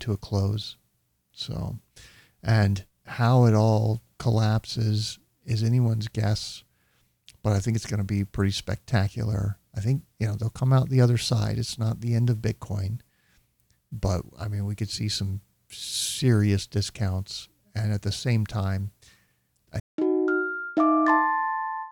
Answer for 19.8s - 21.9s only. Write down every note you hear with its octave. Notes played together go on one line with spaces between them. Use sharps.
D#4 F#4
F6
D#4 E5 F5 D6
A5 C6 A6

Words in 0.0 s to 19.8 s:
to a close. So, and how it all collapses is anyone's guess, but I think it's going to be pretty spectacular I think, you know, they'll come out the other side. It's not the end of Bitcoin, but I mean, we could see some serious discounts. And at the same time, I